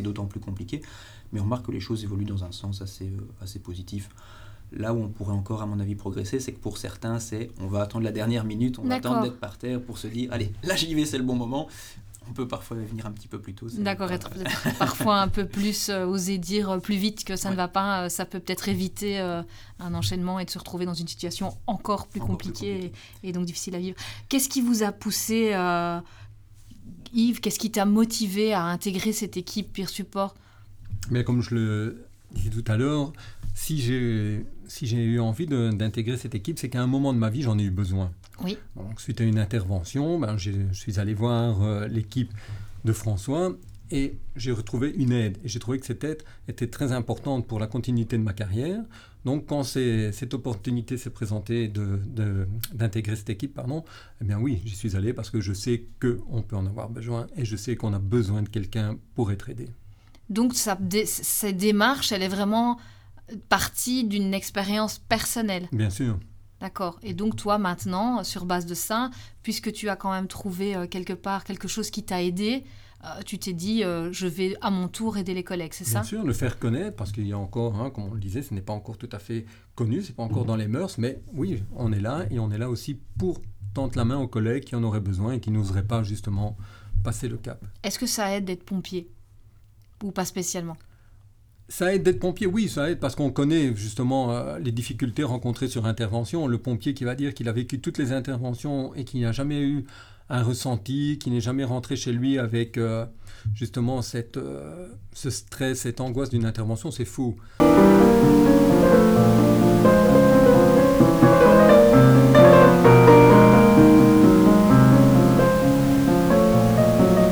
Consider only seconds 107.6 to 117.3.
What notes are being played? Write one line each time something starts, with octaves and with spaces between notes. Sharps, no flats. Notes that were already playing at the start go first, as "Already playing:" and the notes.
Already playing: E3 B3 D4 A#4
G3
A#3
D3
C#4
F3
C5
A3 B4
A#2
D4
F3
G#3 C5
C#3 B4
C5
C4
B4
F3
C#4 C5
E3
E3 C#5
C5
B4
G#3 C5
D#5
A#3 D5
C3
C#4
F3 D5
C#5
C5
B3 B4
B2 A#4
D4 A#4
G#3 A#4
A#3 A#4
D#3
D#3
F#3
G#3
C3
C#4
F3
G#3 C5
C#3
C#3
F3
A3 C#5
A#2
A#2 D#5
F#3
D#5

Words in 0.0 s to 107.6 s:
d'autant plus compliqué. Mais on remarque que les choses évoluent dans un sens assez, euh, assez positif. Là où on pourrait encore, à mon avis, progresser, c'est que pour certains, c'est on va attendre la dernière minute, on va attendre d'être par terre pour se dire, allez, là j'y vais, c'est le bon moment on peut parfois venir un petit peu plus tôt. D'accord, être peut-être parfois un peu plus, euh, oser dire euh, plus vite que ça ne va pas, euh, ça peut peut-être éviter un enchaînement et de se retrouver dans une situation encore plus, compliquée, Et, donc difficile à vivre. Qu'est-ce qui vous a poussé, Yves, qu'est-ce qui t'a motivé à intégrer cette équipe Peer Support? Mais Comme je le disais tout à l'heure, si j'ai si j'ai eu envie d'intégrer cette équipe, c'est qu'à un moment de ma vie, j'en ai eu besoin. Oui. Donc, suite à une intervention, ben, je suis allé voir euh, l'équipe de François et j'ai retrouvé une aide. Et j'ai trouvé que cette aide était très importante pour la continuité de ma carrière. Donc, quand cette opportunité s'est présentée d'intégrer de, cette équipe, pardon, eh bien oui, j'y suis allé parce que je sais qu'on peut en avoir besoin et je sais qu'on a besoin de quelqu'un pour être aidé. Donc, ça, cette démarche, elle est vraiment partie d'une expérience personnelle. Bien sûr. D'accord. Et donc toi maintenant, sur base de ça, puisque tu as quand même trouvé euh, quelque part quelque chose qui t'a aidé, euh, tu t'es dit, euh, je vais à mon tour aider les collègues, c'est ça? Bien sûr, le faire connaître, parce qu'il y a encore, hein, comme on le disait, ce n'est pas encore tout à fait connu, c'est pas encore mhm. dans les mœurs, mais oui, on est là et on est là aussi pour tendre la main aux collègues qui en auraient besoin et qui n'oseraient pas justement passer le cap. Est-ce que ça aide d'être pompier? Ou pas spécialement? Ça aide d'être pompier, oui, ça aide parce qu'on connaît justement euh, les difficultés rencontrées sur intervention. Le pompier qui va dire qu'il a vécu toutes les interventions et qu'il n'a jamais eu un ressenti, qui n'est jamais rentré chez lui avec euh, justement cette, euh, ce stress, cette angoisse d'une intervention, c'est fou.